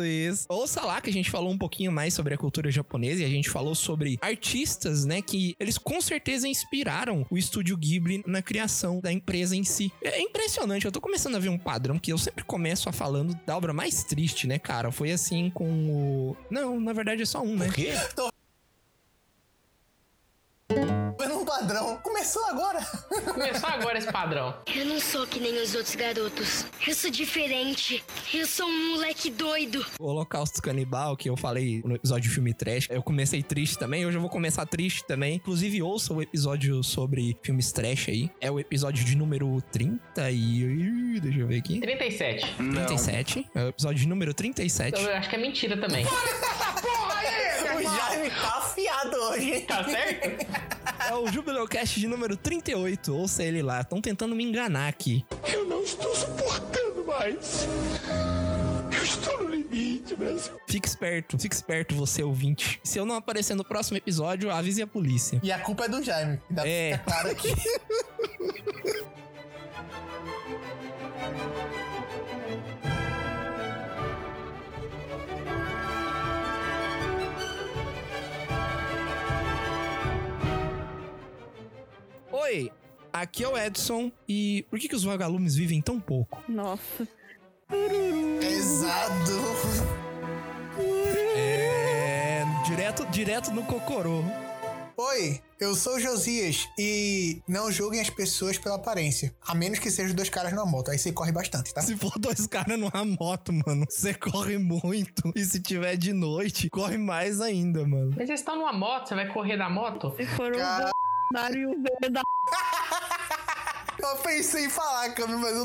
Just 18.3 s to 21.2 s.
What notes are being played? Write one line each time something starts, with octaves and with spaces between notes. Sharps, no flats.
A3
C#4
E3
G#2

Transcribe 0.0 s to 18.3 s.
isso. Ouça lá que a gente falou um pouquinho mais sobre a cultura japonesa e a gente falou sobre artistas, né, que eles com certeza inspiraram o estúdio Ghibli na criação da empresa em si. É impressionante, eu tô começando a ver um padrão que eu sempre começo a falando da obra mais triste, né, cara? Foi assim com o... Não, na verdade é só um, né? Tô